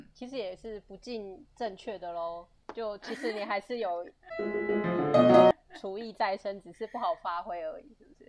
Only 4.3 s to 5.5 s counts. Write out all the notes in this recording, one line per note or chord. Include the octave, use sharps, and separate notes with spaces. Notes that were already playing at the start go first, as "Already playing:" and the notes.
Already playing: E5
G#3
G#3
G#3
F3
D3
B2 D#5
F#3 D#5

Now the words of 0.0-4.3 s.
其实也是不尽正确的喽。就其实你还是有